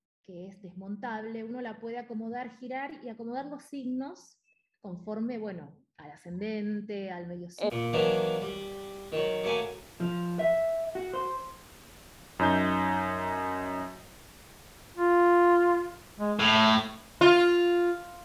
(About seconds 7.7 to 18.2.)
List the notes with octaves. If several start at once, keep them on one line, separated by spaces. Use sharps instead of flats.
A#2
D#3 E3 F#3 A#3 D4
G3
D#3 F#3
F#3 A3 A#3 G#5
F3
E5
F#4
C5
F#2 D#4 G6
F4
G#3
A2 A3
F4